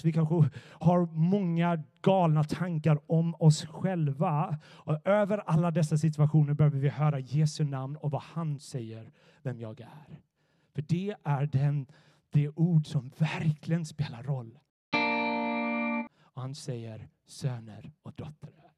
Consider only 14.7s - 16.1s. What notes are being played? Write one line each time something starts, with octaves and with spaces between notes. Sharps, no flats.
A#3 D4